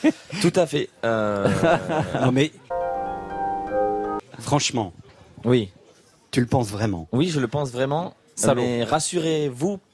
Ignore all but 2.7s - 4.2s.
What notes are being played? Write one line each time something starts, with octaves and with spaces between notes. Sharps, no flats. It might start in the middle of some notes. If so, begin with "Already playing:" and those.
Already playing: F3 A#4 C5
G5
G2
G#5
D#3 G5
G#2 G5
D#3 G#4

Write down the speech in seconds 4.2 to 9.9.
franchement, Oui. tu le penses vraiment? Oui, je le pense vraiment. Salaud. Mais rassurez-vous,